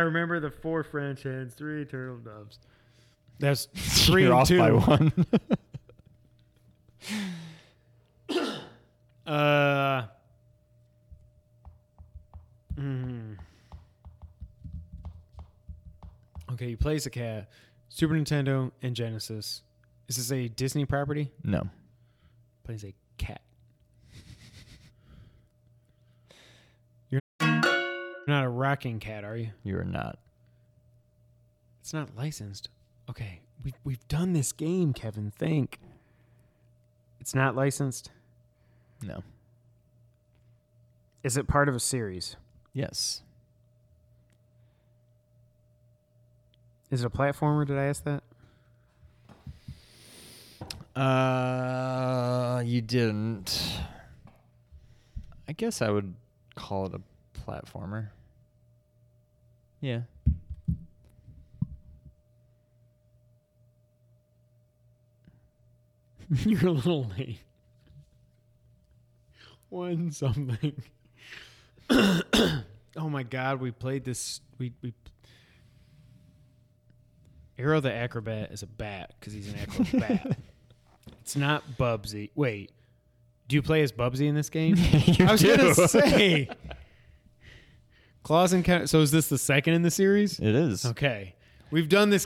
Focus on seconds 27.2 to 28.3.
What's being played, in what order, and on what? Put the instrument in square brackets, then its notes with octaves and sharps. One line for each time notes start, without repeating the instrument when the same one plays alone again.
[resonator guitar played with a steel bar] D#3 A#3
[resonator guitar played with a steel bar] F4 C#5 [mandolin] F#6